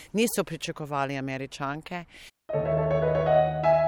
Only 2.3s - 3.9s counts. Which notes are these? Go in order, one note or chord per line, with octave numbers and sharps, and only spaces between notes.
D#5
D#2 D#3 A4 C#5
C#5 E5
A4 C#5
C#5 E5
B4 D#5
C#5 E5
D#5 F#5
E5 G#5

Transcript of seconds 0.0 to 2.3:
Niso pričakovali američanke